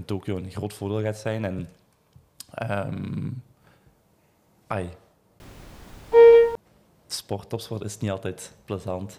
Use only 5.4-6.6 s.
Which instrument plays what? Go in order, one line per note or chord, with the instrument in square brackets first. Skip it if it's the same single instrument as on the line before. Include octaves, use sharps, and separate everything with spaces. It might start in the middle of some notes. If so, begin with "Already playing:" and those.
[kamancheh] A#4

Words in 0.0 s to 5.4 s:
Tokio een groot voordeel gaat zijn. En ehm ai,